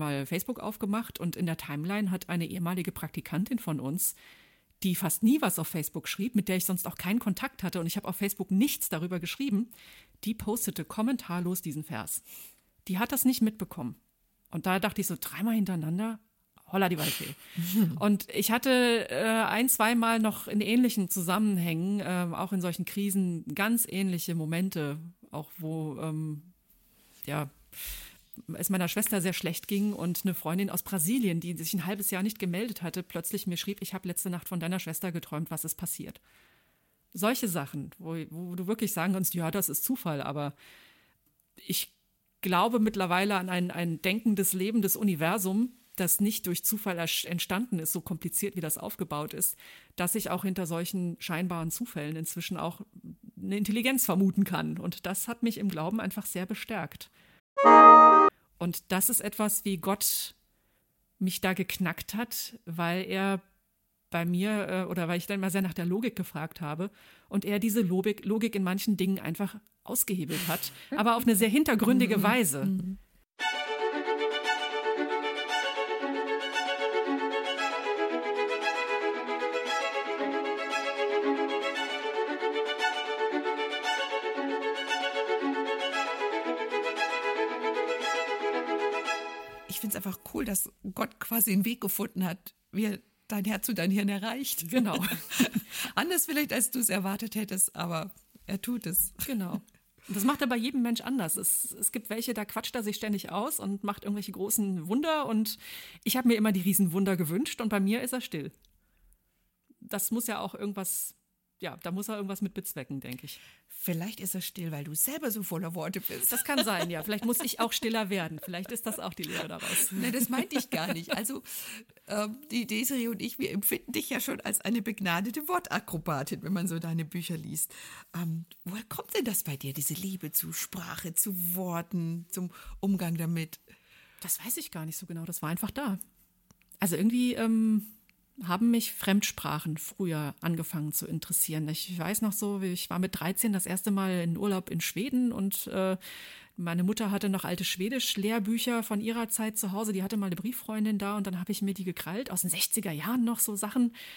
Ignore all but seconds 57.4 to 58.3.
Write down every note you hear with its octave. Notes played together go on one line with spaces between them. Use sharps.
C#5
A#3 D#4 G#4 D#5
D#4 G4